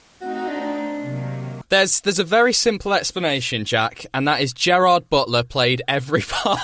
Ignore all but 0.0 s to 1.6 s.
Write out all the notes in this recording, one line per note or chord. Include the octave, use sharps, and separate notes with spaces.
A3 C4 D#4 F#4
F#4
D4
D4
C3 D#3 F#3 A#3